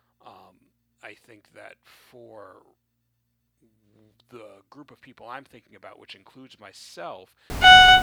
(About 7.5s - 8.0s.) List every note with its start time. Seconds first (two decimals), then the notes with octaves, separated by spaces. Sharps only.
7.63 F#5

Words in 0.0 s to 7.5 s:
Um, I think that for the group of people I'm thinking about, which includes myself,